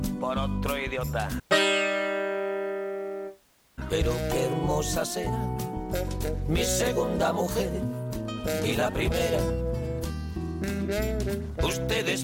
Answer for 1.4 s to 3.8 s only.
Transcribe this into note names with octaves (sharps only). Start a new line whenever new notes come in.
G3 D#4 D#5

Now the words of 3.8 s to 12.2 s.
Pero qué hermosas eran mi segunda mujer y la primera. Ustedes